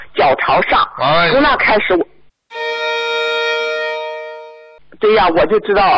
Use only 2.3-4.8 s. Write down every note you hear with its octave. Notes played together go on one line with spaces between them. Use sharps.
A#4 D#5